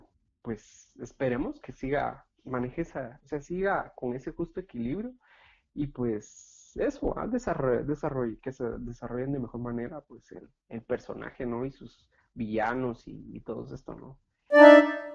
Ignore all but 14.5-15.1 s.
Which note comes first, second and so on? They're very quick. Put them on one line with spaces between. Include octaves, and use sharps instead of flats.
D5 D4 D#4 E5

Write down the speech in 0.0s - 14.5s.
pues esperemos que siga, maneje esa, o sea, siga con ese justo equilibrio y pues eso, al desarrollo, que se desarrollen de mejor manera pues el, el personaje, ¿no? Y sus villanos y, y todo esto, ¿no?